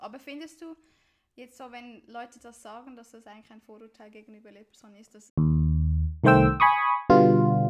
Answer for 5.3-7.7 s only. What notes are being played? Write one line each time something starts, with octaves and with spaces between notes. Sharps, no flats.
D#2
C2 D#3 A3 C5 G5 E6
G#5 B5 C#6 D#6
B2 D3 G3 B3 F4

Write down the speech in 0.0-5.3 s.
Aber findest du jetzt so, wenn Leute das sagen, dass das eigentlich ein Vorurteil gegenüber Lehrpersonen ist, dass